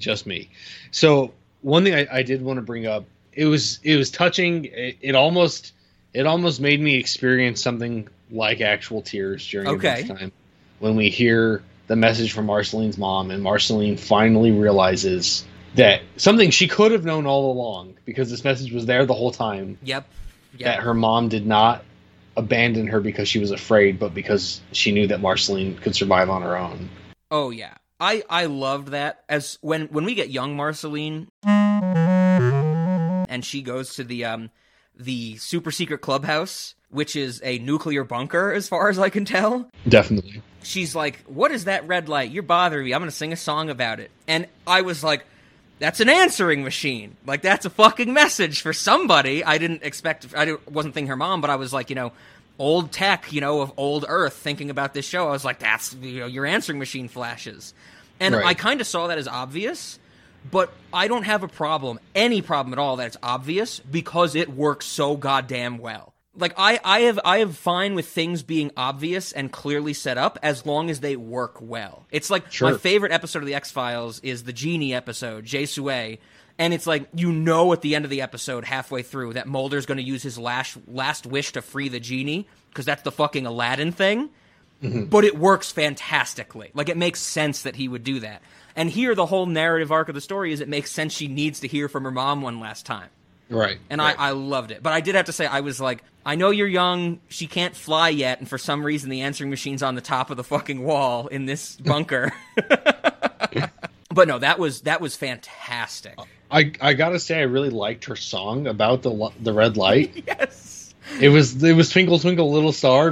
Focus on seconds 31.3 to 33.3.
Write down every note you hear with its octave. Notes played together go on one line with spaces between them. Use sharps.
G#3
F#3
E3
F#3
B2
C#3
D#3
E3
F#3
E3
F#3